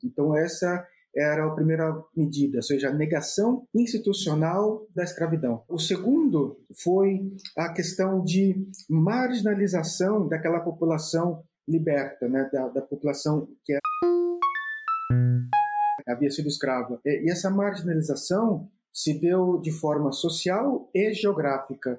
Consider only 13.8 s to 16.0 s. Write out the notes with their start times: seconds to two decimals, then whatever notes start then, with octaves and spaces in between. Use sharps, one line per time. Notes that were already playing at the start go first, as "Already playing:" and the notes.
13.85 D#6
14.02 F4
14.42 C#6
14.55 A6
14.88 E6
15.10 B2
15.53 G#5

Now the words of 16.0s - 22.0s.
havia sido escrava. E essa marginalização se deu de forma social e geográfica.